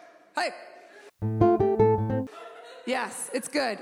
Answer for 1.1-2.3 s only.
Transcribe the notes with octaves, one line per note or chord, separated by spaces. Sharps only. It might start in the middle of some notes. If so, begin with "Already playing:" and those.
A2
A3 F4
A3 G4
A2 A4
A2
C4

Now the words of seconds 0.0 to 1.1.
Hey.